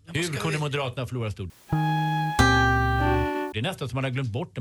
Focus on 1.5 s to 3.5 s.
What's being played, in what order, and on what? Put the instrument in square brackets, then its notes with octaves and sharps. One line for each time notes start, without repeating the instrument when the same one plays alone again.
[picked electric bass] D#3 [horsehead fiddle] G#5
[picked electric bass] C#2 A#2 C4 [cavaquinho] G4
[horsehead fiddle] D4 F#4